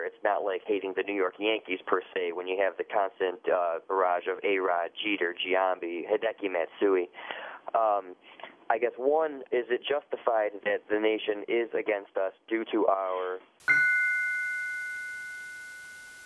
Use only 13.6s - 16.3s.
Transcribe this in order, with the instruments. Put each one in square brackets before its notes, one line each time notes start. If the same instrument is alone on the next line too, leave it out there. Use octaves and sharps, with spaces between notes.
[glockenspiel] F#6 C7